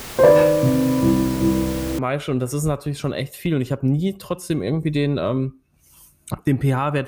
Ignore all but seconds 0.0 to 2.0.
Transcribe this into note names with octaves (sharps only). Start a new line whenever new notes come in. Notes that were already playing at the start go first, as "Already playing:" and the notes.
C5
D#3 B4 D5
C3
C2
C2